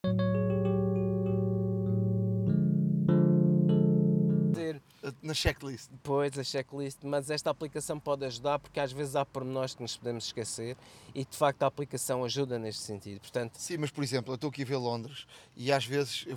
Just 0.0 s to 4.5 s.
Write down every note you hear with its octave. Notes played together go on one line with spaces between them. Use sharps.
A2 F#3 C#5
C#5
G#4
G4
A2 F#3 G4
F#4
A2 F#3 G4
A2 F#3
D3 F3 G#3
D3 F3 G#3
D3 F3 G#3 A4
D3 F3 G#3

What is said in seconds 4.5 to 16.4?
ser. Na checklist. Pois, a checklist, mas esta aplicação pode ajudar porque às vezes há pormenores que nos podemos esquecer e de facto a aplicação ajuda neste sentido. Portanto, Sim, mas por exemplo, eu estou aqui a ver Londres e às vezes, eu